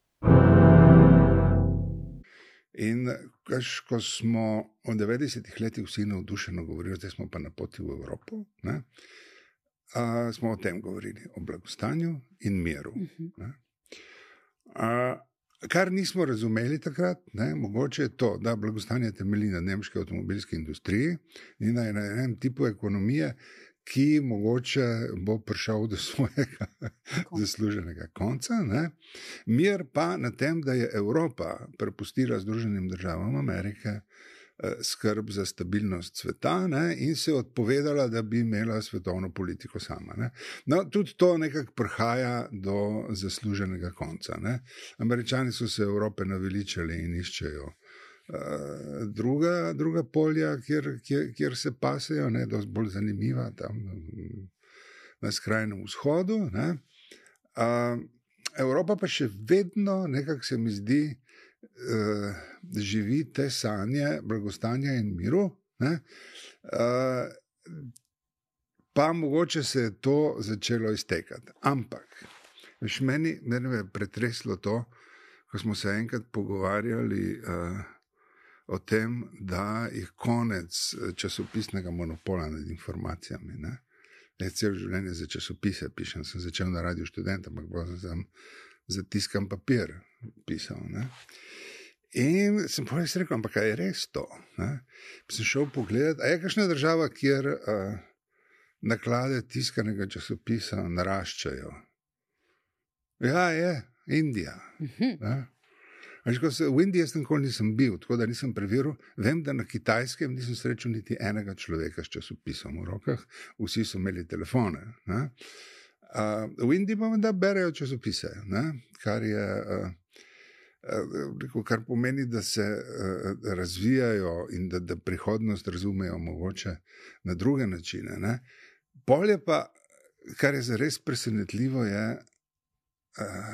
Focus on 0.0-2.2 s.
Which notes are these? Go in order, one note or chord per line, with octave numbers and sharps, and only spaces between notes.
F#1 C3 E3